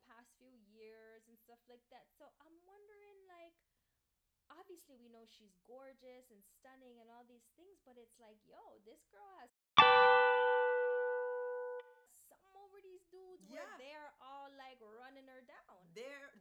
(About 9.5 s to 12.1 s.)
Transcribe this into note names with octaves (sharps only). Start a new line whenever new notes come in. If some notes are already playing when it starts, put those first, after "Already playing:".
B4 G5 A5 D6